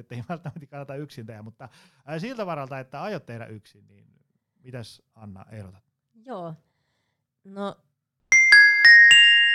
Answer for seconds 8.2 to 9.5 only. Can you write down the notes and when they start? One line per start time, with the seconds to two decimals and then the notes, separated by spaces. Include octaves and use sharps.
8.32 C7
8.52 G#6
8.85 A#6
9.11 F7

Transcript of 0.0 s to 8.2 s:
että ei välttämättä kannata yksin tehdä, mutta ää, siltä varalta, että aiot tehdä yksin, niin mitäs Anna ehdotat? Joo, no